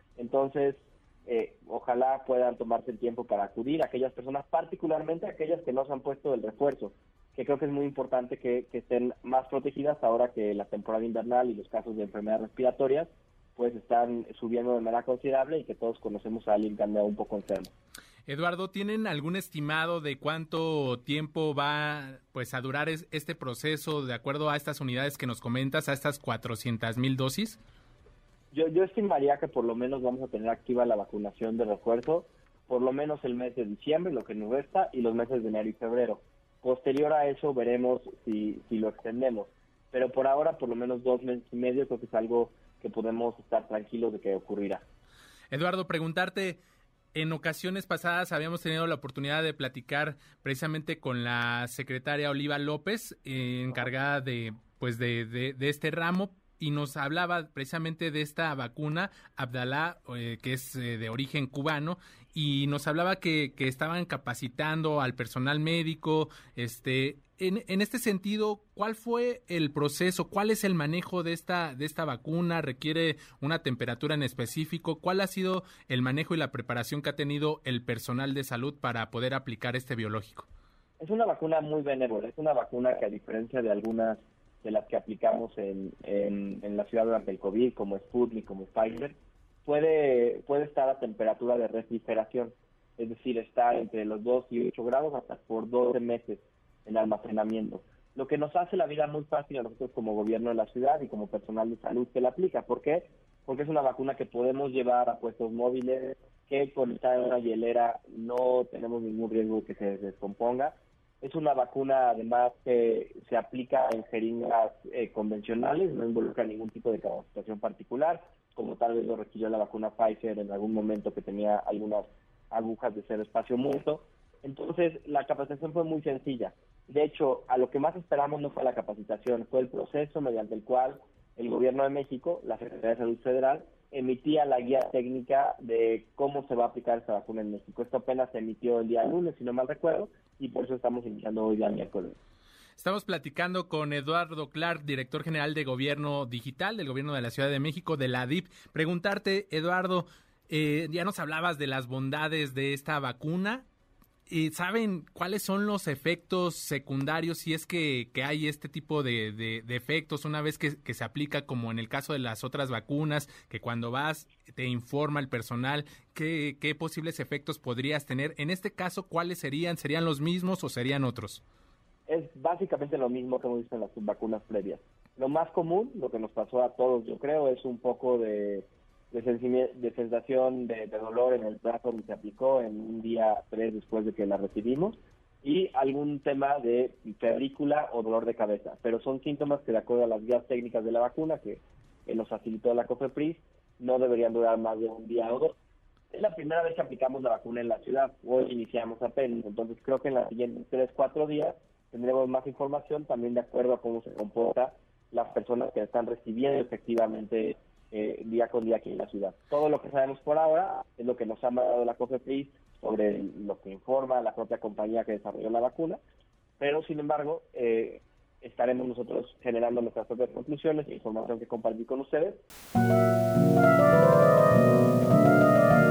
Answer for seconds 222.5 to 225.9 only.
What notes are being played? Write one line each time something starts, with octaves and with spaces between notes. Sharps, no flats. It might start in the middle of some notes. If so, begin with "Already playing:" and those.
A#2 F#3 A#3 F#5
E5
C#3 F3 A#3
F5
E5
D5
D#3 G#3 B4
C5
D5
D#5
D#5
B2 F#3 A#3
D#5
D3 F#3 A3 E5
F5
D#5
D5
D#3 F#3 A#3 F5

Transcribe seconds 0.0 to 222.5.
Entonces, eh, ojalá puedan tomarse el tiempo para acudir aquellas personas, particularmente aquellas que no se han puesto el refuerzo, que creo que es muy importante que estén más protegidas ahora que la temporada invernal y los casos de enfermedades respiratorias pues están subiendo de manera considerable y que todos conocemos a alguien que anda un poco enfermo. Eduardo, ¿tienen algún estimado de cuánto tiempo va pues a durar este proceso de acuerdo a estas unidades que nos comentas, a estas 400 mil dosis? Yo, yo estimaría que por lo menos vamos a tener activa la vacunación de refuerzo por lo menos el mes de diciembre, lo que nos resta, y los meses de enero y febrero. Posterior a eso veremos si, si lo extendemos. Pero por ahora, por lo menos dos meses y medio, creo que es algo que podemos estar tranquilos de que ocurrirá. Eduardo, preguntarte, en ocasiones pasadas habíamos tenido la oportunidad de platicar precisamente con la secretaria Oliva López, eh, encargada de pues de, de, este ramo, y nos hablaba precisamente de esta vacuna, Abdalá, eh, que es eh, de origen cubano, y nos hablaba que, que, estaban capacitando al personal médico. Este, en, en, este sentido, ¿cuál fue el proceso? ¿Cuál es el manejo de esta, de esta vacuna? ¿Requiere una temperatura en específico? ¿Cuál ha sido el manejo y la preparación que ha tenido el personal de salud para poder aplicar este biológico? Es una vacuna muy benévola, es una vacuna que a diferencia de algunas de las que aplicamos en, en, la ciudad durante el COVID, como Sputnik, como Pfizer, puede, puede estar a temperatura de refrigeración, es decir, está entre los 2 y 8 grados hasta por 12 meses en almacenamiento. Lo que nos hace la vida muy fácil a nosotros como gobierno de la ciudad y como personal de salud que la aplica. ¿Por qué? Porque es una vacuna que podemos llevar a puestos móviles, que con estar en una hielera no tenemos ningún riesgo que se descomponga es una vacuna además que se aplica en jeringas eh, convencionales, no involucra ningún tipo de capacitación particular, como tal vez lo requirió la vacuna Pfizer en algún momento que tenía algunas agujas de cero espacio muerto. Entonces, la capacitación fue muy sencilla. De hecho, a lo que más esperamos no fue la capacitación, fue el proceso mediante el cual el Gobierno de México, la Secretaría de Salud Federal, emitía la guía técnica de cómo se va a aplicar esta vacuna en México. Esto apenas se emitió el día lunes, si no mal recuerdo, y por eso estamos iniciando hoy día miércoles. Estamos platicando con Eduardo Clark, director general de Gobierno Digital del Gobierno de la Ciudad de México, de la DIP. Preguntarte, Eduardo, eh, ya nos hablabas de las bondades de esta vacuna. ¿Saben cuáles son los efectos secundarios si es que, hay este tipo de, efectos una vez que, se aplica como en el caso de las otras vacunas, que cuando vas te informa el personal qué, qué posibles efectos podrías tener? En este caso, ¿cuáles serían? ¿Serían los mismos o serían otros? Es básicamente lo mismo que hemos visto en las vacunas previas. Lo más común, lo que nos pasó a todos, yo creo, es un poco de de, sensación de, dolor en el brazo donde se aplicó en un día tres después de que la recibimos y algún tema de febrícula o dolor de cabeza. Pero son síntomas que de acuerdo a las guías técnicas de la vacuna que, nos facilitó la COFEPRIS no deberían durar más de un día o dos. Es la primera vez que aplicamos la vacuna en la ciudad. Hoy iniciamos apenas. Entonces creo que en los siguientes tres, cuatro días tendremos más información también de acuerdo a cómo se comporta las personas que están recibiendo efectivamente eh, día con día aquí en la ciudad. Todo lo que sabemos por ahora es lo que nos ha mandado la COFEPRIS sobre lo que informa la propia compañía que desarrolló la vacuna, pero sin embargo eh, estaremos nosotros generando nuestras propias conclusiones e información que compartir con ustedes